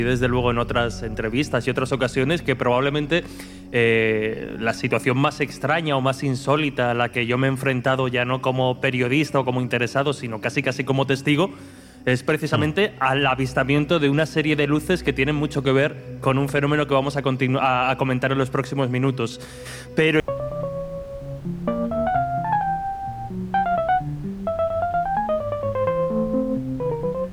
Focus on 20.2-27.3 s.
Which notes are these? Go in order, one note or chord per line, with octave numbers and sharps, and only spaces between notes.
C3 C#5
D5
E3 D5
C#5
C2
C2
C#3
F3
A#3 D5
D2 E5
F#5
C3 F5
E3
A5
G#5
D2 G5
D2
A#2
F#3
C2 G5
F5
C2 E5
F#5
D3
G3
F#2 E5
E5
F#2 E5
F5
E3 F5
G5
A3 G#5
D#5
G#2 D5
D5
G#2 C#5
C5
E3 C5
A3
C4
C3
D#3 B4
A#4
F#3 B4
C5